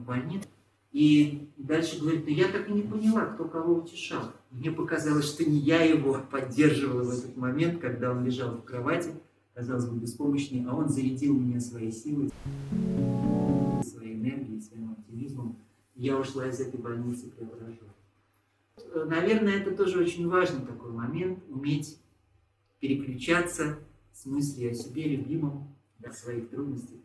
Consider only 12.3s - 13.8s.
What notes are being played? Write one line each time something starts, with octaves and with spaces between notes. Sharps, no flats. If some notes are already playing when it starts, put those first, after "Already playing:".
C#3
F#3 A3
B2 C#4
F#3 A3 B3 D4
C#3 C#4